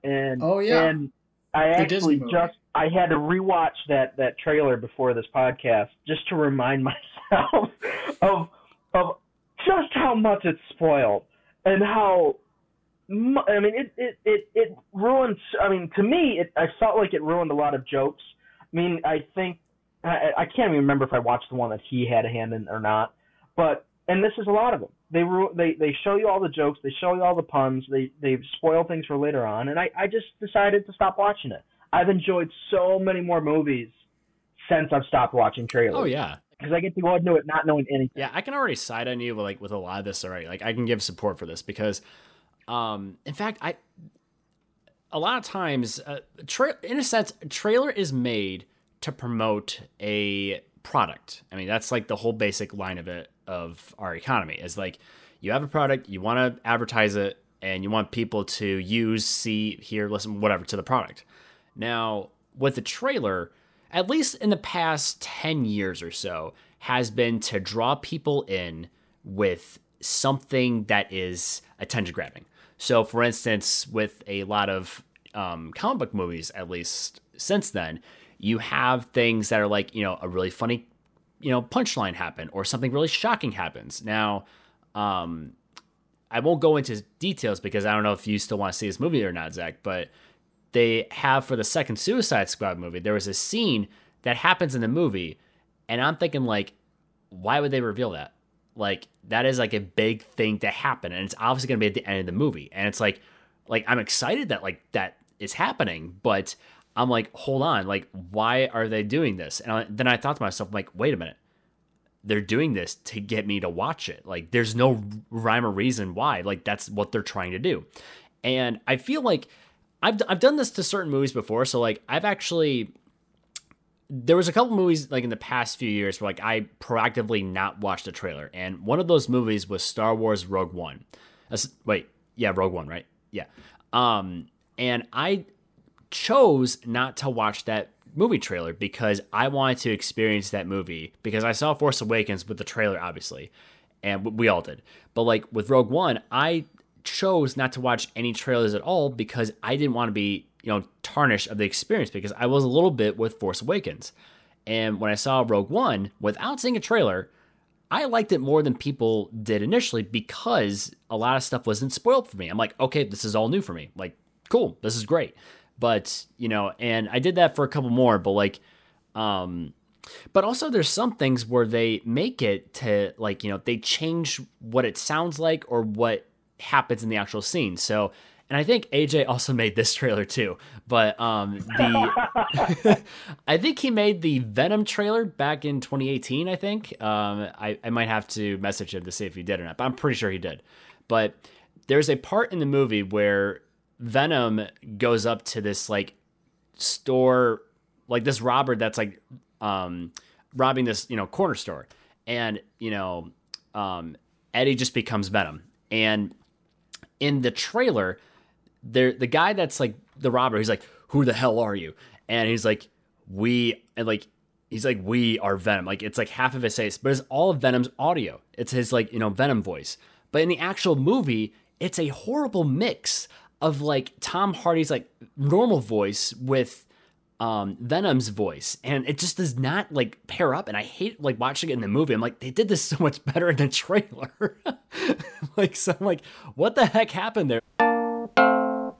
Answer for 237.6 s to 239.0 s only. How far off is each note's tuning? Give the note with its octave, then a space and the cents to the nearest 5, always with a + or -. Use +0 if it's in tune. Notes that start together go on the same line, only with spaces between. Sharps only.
A#3 +0 D4 +5 A5 +0
A3 +0 C4 +0 F5 +30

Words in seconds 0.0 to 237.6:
And Oh, yeah. and I The actually just I had to rewatch that that trailer before this podcast just to remind myself of of just how much it's spoiled and how mu- I mean it it it, it ruins I mean to me it I felt like it ruined a lot of jokes. I mean I think I, I can't even remember if I watched the one that he had a hand in or not, but and this is a lot of them. They ru- they they show you all the jokes, they show you all the puns, they they spoil things for later on, and I I just decided to stop watching it. I've enjoyed so many more movies since I've stopped watching trailers. Oh yeah. because I get to go into it not knowing anything. Yeah, I can already side on you with like with a lot of this already. Like I can give support for this because, um, in fact, I a lot of times, uh, tra- in a sense, a trailer is made to promote a product. I mean, that's like the whole basic line of it of our economy is like you have a product, you want to advertise it, and you want people to use, see, hear, listen, whatever to the product. Now, with the trailer, at least in the past 10 years or so, has been to draw people in with something that is attention grabbing. So, for instance, with a lot of um, comic book movies, at least since then, you have things that are like, you know, a really funny, you know, punchline happen or something really shocking happens. Now, um, I won't go into details because I don't know if you still want to see this movie or not, Zach, but they have for the second Suicide Squad movie, there was a scene that happens in the movie, and I'm thinking like, why would they reveal that? Like that is like a big thing to happen, and it's obviously gonna be at the end of the movie, and it's like, like I'm excited that like that is happening, but I'm like, hold on, like why are they doing this? And I, then I thought to myself, like, wait a minute, they're doing this to get me to watch it. Like there's no rhyme or reason why. Like that's what they're trying to do, and I feel like I've I've done this to certain movies before. So like I've actually there was a couple movies like in the past few years where like I proactively not watched a trailer, and one of those movies was Star Wars Rogue One. That's, wait, yeah, Rogue One, right? Yeah. Um, and I chose not to watch that movie trailer because I wanted to experience that movie because I saw Force Awakens with the trailer, obviously, and we all did. But like with Rogue One, I chose not to watch any trailers at all because I didn't want to be, you know, tarnish of the experience because I was a little bit with Force Awakens. And when I saw Rogue One without seeing a trailer, I liked it more than people did initially because a lot of stuff wasn't spoiled for me. I'm like, okay, this is all new for me. Like, cool, this is great. But, you know, and I did that for a couple more, but like, um, but also there's some things where they make it to like, you know, they change what it sounds like or what happens in the actual scene. So, and I think AJ also made this trailer too. But um, the I think he made the Venom trailer back in 2018. I think um, I, I might have to message him to see if he did or not. But I'm pretty sure he did. But there's a part in the movie where Venom goes up to this like store, like this robber that's like um, robbing this you know corner store, and you know um, Eddie just becomes Venom, and in the trailer, there the guy that's like the robber, he's like, "Who the hell are you?" And he's like, "We," and like he's like, "We are Venom." Like it's like half of his face, but it's all of Venom's audio. It's his like you know Venom voice. But in the actual movie, it's a horrible mix of like Tom Hardy's like normal voice with um, Venom's voice, and it just does not like pair up. And I hate like watching it in the movie. I'm like, they did this so much better in the trailer. like, so I'm like, what the heck happened there?